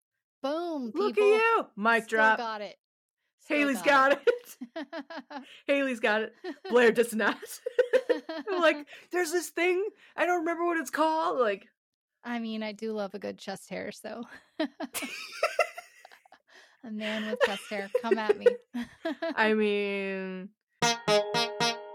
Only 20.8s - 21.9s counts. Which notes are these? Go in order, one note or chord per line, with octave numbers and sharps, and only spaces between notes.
A#3
G#3
A#3
A#3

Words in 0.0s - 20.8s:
Boom, people. look at you. Mic Still drop. got it. Still Haley's got it. it. Haley's got it. Blair does not. Like, there's this thing. I don't remember what it's called. Like, I mean, I do love a good chest hair, so a man with chest hair, come at me. I mean,